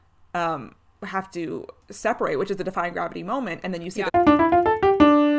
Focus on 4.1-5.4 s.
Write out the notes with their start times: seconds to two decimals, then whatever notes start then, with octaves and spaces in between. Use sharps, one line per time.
4.14 F4
4.27 D4
4.39 E4
4.52 F4
4.66 A4
4.83 G4
5.00 D4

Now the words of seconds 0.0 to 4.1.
um have to separate which is the defying gravity moment and then you see Yeah.